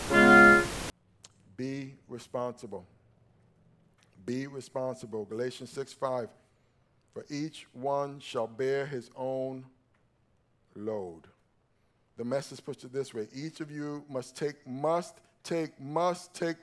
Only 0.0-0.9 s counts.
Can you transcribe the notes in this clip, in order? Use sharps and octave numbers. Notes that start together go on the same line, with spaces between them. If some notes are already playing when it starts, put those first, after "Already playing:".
C#3 G#3 B3 F4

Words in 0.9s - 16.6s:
Be responsible. Be responsible. Galatians 6 5. For each one shall bear his own load. The message puts it this way each of you must take, must take, must take